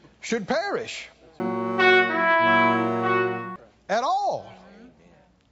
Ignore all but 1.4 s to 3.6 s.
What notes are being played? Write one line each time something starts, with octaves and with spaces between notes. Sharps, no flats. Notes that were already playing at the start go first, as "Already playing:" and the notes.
Already playing: A#2 F#3
F#4
E4
A#2 F#3
F#4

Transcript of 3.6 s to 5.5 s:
at all.